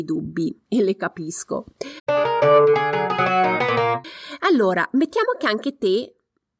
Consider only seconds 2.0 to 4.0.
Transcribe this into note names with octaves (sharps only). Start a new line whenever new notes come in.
D4
G#3
A#4
D3 D5
D3
G#4
F#3 G#4
G#4
F#3
F#4
A#2 D#4
B3
A#2
A#3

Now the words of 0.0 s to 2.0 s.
dubbi e le capisco.